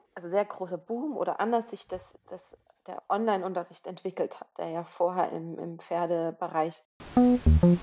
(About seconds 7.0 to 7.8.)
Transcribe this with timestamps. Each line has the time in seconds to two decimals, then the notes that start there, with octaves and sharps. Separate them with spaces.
7.17 B3
7.46 D#2
7.63 F3